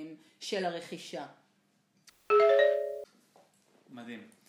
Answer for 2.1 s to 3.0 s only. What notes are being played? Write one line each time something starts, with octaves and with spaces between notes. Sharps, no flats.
G#4
E5
C#5
D5